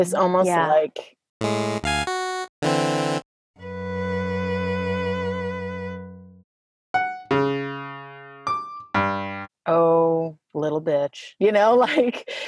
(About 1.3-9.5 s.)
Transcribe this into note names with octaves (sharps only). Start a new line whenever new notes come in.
A2 G#3
D2 F5 G#5
F#4
D3 E3 C4
F#2 B4
F#5
C#3
D6
G2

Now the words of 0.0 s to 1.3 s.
It's almost Yeah. like